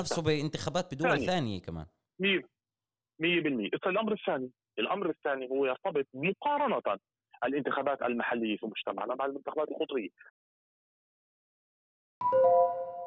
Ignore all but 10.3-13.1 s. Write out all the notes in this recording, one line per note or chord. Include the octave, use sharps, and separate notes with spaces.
B5
C5
F5